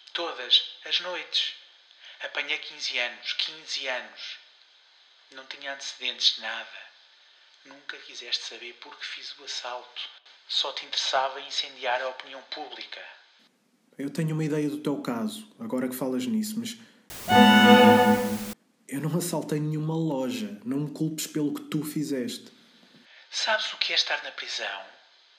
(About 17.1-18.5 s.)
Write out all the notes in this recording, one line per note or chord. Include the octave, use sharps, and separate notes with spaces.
A2 G#3 B3 F#5 A5